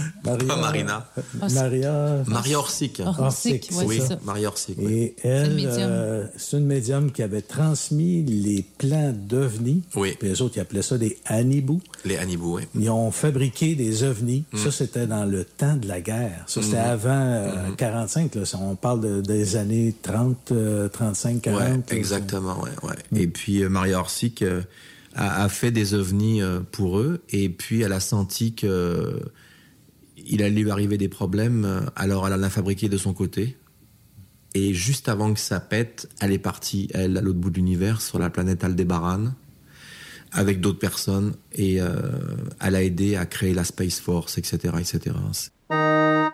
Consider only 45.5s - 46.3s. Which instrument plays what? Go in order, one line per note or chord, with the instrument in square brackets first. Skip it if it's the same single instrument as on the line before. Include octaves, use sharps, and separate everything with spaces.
[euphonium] D#3 [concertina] D#4 A#5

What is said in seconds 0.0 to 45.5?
Maria, Pas Marina. Maria, Maria Orsic. Orsic, ouais, oui, c'est ça. Maria Orsic. oui. Et elle, euh, c'est une médium qui avait transmis les plans d'ovnis. Oui. Puis les autres, ils appelaient ça des Anibou. Les Hannibal, oui. Ils ont fabriqué des ovnis. Mm. Ça, c'était dans le temps de la guerre. Ça, c'était Mhm. avant euh, 45. Là. Ça, On parle de- des années 30, euh, 35, 40. Ouais, là. exactement, ouais, ouais. Et puis euh, Maria Orsic euh, a, a fait des ovnis euh, pour eux, et puis elle a senti que euh, il allait lui arriver des problèmes, euh, alors elle en a fabriqué de son côté. Et juste avant que ça pète, elle est partie, elle, à l'autre bout de l'univers, sur la planète Aldébaran, avec d'autres personnes, et euh, elle a aidé à créer la Space Force, etc., etc.,